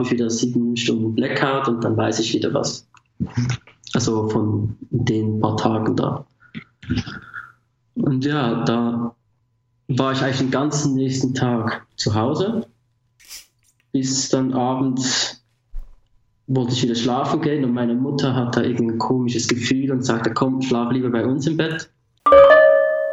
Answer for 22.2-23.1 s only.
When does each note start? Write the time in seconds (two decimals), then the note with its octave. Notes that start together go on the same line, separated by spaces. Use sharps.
22.26 D6
22.32 C#5
22.38 D#6
22.44 C#6
22.50 D#5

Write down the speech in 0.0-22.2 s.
ich wieder sieben Stunden Blackout und dann weiß ich wieder was. Also von den paar Tagen da. Und ja, da war ich eigentlich den ganzen nächsten Tag zu Hause, bis dann abends wollte ich wieder schlafen gehen und meine Mutter hat da irgendein komisches Gefühl und sagte, komm, schlaf lieber bei uns im Bett.